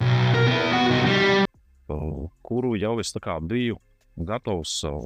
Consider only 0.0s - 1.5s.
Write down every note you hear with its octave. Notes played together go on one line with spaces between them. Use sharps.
B1
A#4
B3 E4
F#4 F#5
C2 D#4
G3